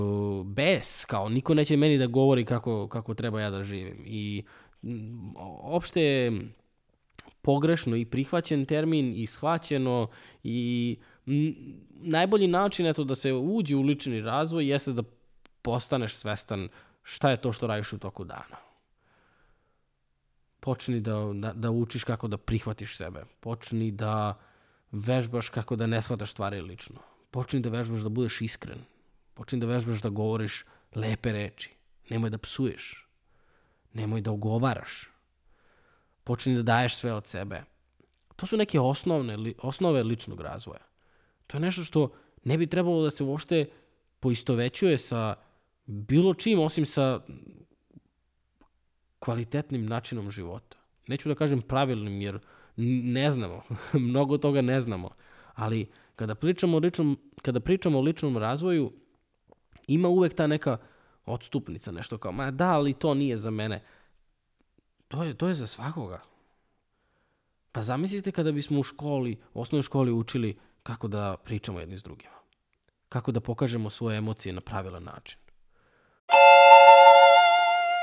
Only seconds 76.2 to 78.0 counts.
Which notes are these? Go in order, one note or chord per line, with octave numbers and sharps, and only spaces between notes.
C#5 F5 A5